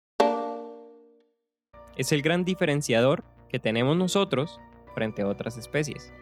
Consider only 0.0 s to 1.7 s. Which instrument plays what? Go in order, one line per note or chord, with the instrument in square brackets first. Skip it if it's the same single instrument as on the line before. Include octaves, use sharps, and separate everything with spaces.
[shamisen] A#3 D4